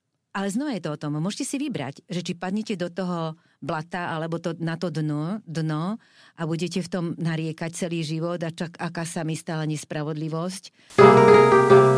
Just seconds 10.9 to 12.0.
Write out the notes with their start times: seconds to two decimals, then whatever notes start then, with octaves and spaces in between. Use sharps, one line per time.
10.98 C3 G3 A#3 G#4
11.17 A#4
11.28 G#4
11.34 A#4
11.52 G4
11.70 C3 G3 A#3 G4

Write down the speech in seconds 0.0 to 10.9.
ale znova je to o tom, môžete si vybrať, že či padnete do toho blata alebo to, na to dno, dno a budete v tom nariekať celý život a čak, aká sa mi stala nespravodlivosť,